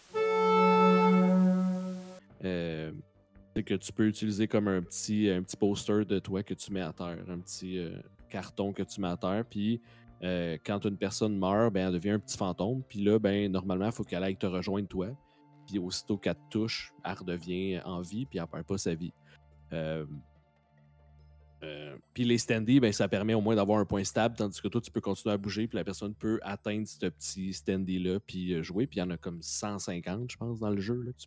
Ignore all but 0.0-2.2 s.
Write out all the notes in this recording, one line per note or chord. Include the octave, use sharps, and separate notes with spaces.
F#3 A4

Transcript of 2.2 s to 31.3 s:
C'est que tu peux utiliser comme un petit, un petit poster de toi que tu mets à terre, un petit carton que tu mets à terre, puis euh, quand une personne meurt, ben, elle devient un petit fantôme, puis là, ben, normalement, il faut qu'elle aille te rejoindre toi, puis aussitôt qu'elle te touche, elle redevient en vie, puis elle perd pas sa vie. Euh, euh, puis les standees, ben, ça permet au moins d'avoir un point stable, tandis que toi, tu peux continuer à bouger, puis la personne peut atteindre ce petit standee-là, puis jouer. Puis il y en a comme 150, je pense, dans le jeu, là, que tu